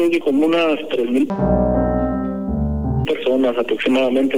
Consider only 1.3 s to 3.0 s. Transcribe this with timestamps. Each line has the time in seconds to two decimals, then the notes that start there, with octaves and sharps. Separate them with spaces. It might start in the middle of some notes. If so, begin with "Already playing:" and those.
Already playing: G3
1.39 B1
1.74 C4
2.10 G3
2.48 D2
2.84 C3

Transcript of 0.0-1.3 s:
creo que como unas 3.000